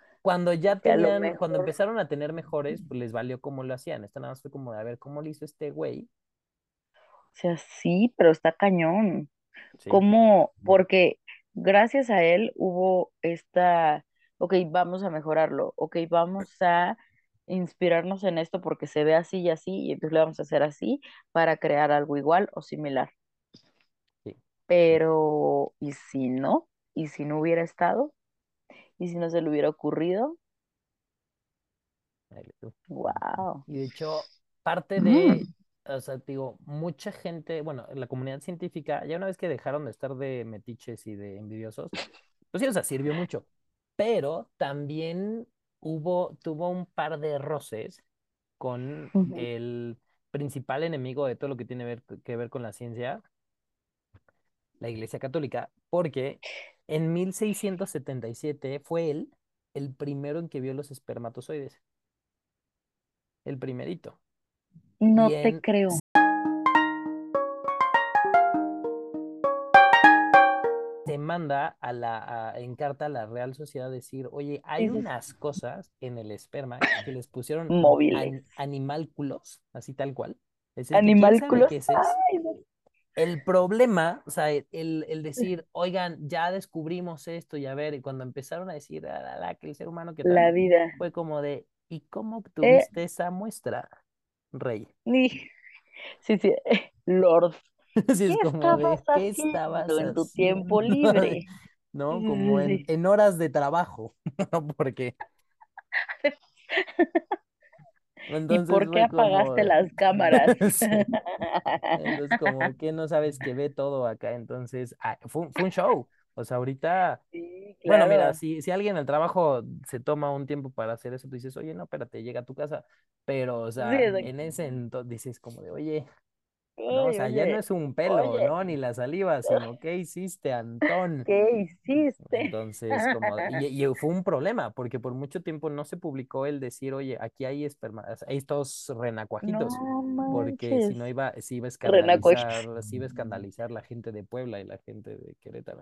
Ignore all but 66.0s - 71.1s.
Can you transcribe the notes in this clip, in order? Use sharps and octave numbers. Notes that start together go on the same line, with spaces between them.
D#4 G#5
D#4
C6
D#4 A#5
D#4
C#5
C#5 C#6
C6
C#5 A#5
G#5
G4
F5
D#4
A#4
D#4
C#5
C#5 G5
A#5
D#4 G#5
C#5 G5
A#4